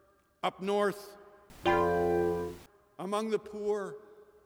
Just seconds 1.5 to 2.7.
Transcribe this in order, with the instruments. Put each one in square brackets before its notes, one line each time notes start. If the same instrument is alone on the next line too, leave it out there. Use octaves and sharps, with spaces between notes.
[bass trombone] F2 [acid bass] F4 [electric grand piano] D5 G5 B5